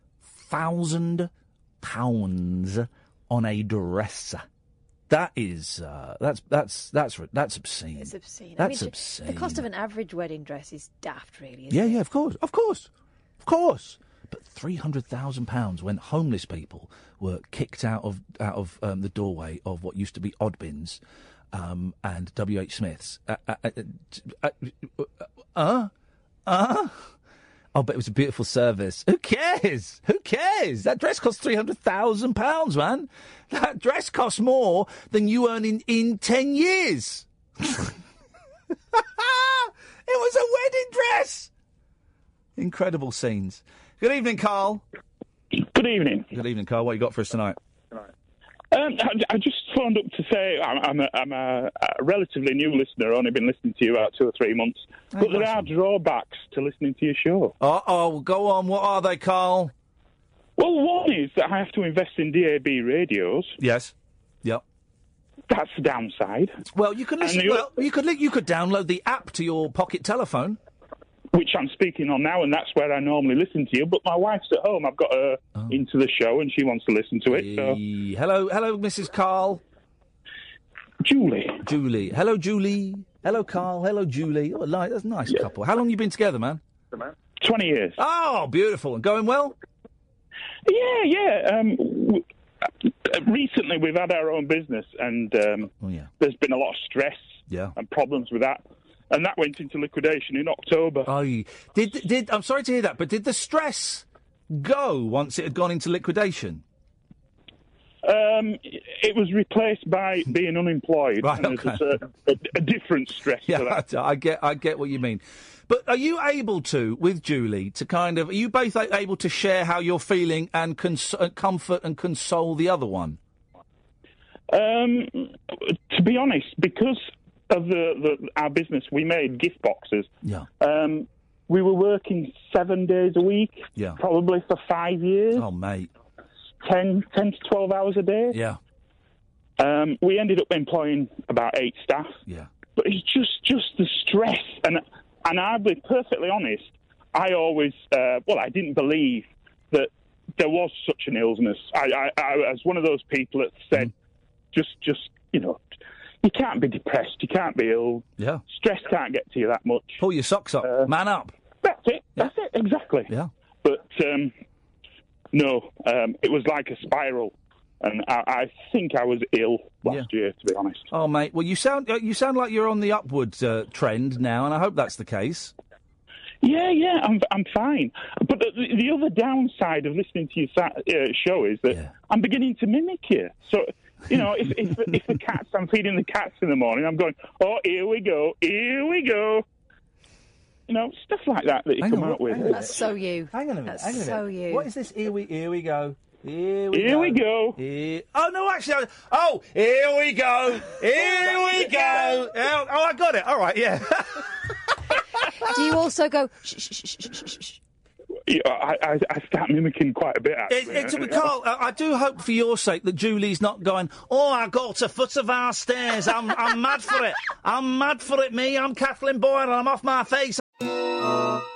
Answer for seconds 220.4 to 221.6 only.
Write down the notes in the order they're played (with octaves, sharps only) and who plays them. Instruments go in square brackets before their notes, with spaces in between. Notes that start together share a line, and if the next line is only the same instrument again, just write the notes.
[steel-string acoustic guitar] B3 D4 F4 [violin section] B4 A#5 E6
[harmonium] B2 A3 [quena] D#6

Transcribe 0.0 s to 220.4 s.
thousand pounds on a dress. That is uh, that's that's that's that's obscene. It's obscene. That's I mean, obscene. The cost of an average wedding dress is daft, really. Isn't Yeah, it? yeah, of course, of course, of course. But three hundred thousand pounds when homeless people were kicked out of out of um, the doorway of what used to be Oddbins um, and W. H. Smiths. Uh, uh, uh, uh, uh, uh, Oh, but it was a beautiful service. Who cares? Who cares? That dress cost three hundred thousand pounds, man. That dress costs more than you earn in in ten years. it was a wedding dress. Incredible scenes. Good evening, Carl. Good evening. Good evening, Carl. What you got for us tonight? Um, I, I just phoned up to say I'm, I'm, a, I'm a, a relatively new listener. Only been listening to you about two or three months, but there are drawbacks to listening to your show. Uh oh, go on. What are they, Carl? Well, one is that I have to invest in DAB radios. Yes. Yep. That's the downside. Well, you can listen. Well, you could you could download the app to your pocket telephone. Which I'm speaking on now, and that's where I normally listen to you. But my wife's at home. I've got her Oh. into the show, and she wants to listen to it. So, Hello, hello, Mrs. Carl. Julie. Julie. Hello, Julie. Hello, Carl. Hello, Julie. Oh, li- that's a nice couple. How long you been together, man? twenty years. Oh, beautiful. And going well? Yeah, yeah. Um, w- recently, we've had our own business, and um, Oh, yeah. there's been a lot of stress Yeah. and problems with that. And that went into liquidation in October. Oh, did did I'm sorry to hear that, but did the stress go once it had gone into liquidation? Um, it was replaced by being unemployed. Right, okay. a, a, a different stress to Yeah, that. I, I get I get what you mean. But are you able to, with Julie, to kind of, are you both able to share how you're feeling and cons- uh, comfort and console the other one? Um, to be honest, because of the, the our business, we made gift boxes. Yeah. Um, we were working seven days a week, Yeah. probably for five years. Oh, mate. 10, 10 to 12 hours a day. Yeah. Um, we ended up employing about eight staff. Yeah. But it's just, just the stress. And, and I'll be perfectly honest, I always, uh, well, I didn't believe that there was such an illness. I, I, I was one of those people that said, Mm. just, just, you know, you can't be depressed, you can't be ill. Yeah. Stress can't get to you that much. Pull your socks up. Man up. That's it. That's it. Exactly. Yeah. But um, no, um, it was like a spiral, and I, I think I was ill last year, to be honest. Oh, mate. Well, you sound uh, you sound like you're on the upward uh, trend now, and I hope that's the case. Yeah, yeah, I'm I'm fine. But the, the other downside of listening to your sa- uh, show is that I'm beginning to mimic you. So. You know, if, if if the cats, I'm feeding the cats in the morning. I'm going, oh, here we go, here we go. You know, stuff like that that you Hang come on, out with. That's so you. Hang on a minute. That's hang on a so minute. you. What is this? Here we here we go. Here we Here go. we go. Here- Oh no, actually, oh here we go. Here we go. Oh, oh, I got it. All right, yeah. Do you also go? Shh, shh, shh, shh, shh, shh, shh? you know, I, I, I start mimicking quite a bit. It, Actually. it's, Carl, uh, I do hope for your sake that Julie's not going, oh, I got to foot of our stairs. I'm, I'm mad for it. I'm mad for it, me. I'm Kathleen Boyle. I'm off my face.